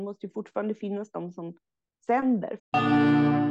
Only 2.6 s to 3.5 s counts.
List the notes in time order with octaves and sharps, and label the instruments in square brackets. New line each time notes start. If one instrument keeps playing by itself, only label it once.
[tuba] A#2 [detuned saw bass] D3 [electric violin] D4 [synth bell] F#5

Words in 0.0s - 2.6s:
måste ju fortfarande finnas de som sänder